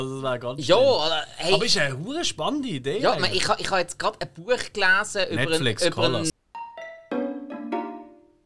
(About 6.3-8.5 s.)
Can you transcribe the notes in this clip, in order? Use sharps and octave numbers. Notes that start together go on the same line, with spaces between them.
A#5
E5 B6
B3 C#4 D4 A#4 B4 C#5
A#3 D4 D5
D#4 F4 G4 D5 F5 A#5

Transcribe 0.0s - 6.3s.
Also das wäre ganz ja, hey, Aber ist eine hure spannende Idee. Ja, man, ich, ich habe jetzt gerade ein Buch gelesen über einen, Netflix, über einen